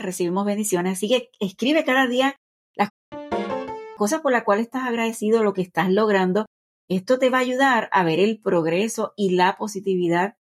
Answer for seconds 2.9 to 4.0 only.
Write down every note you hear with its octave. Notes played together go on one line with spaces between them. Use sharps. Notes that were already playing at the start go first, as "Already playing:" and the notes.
D4
G3 G#3 F4 A#4 C#5
C4 A4 C5 C#5
A4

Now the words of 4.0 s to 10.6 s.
cosas por las cuales estás agradecido, lo que estás logrando. Esto te va a ayudar a ver el progreso y la positividad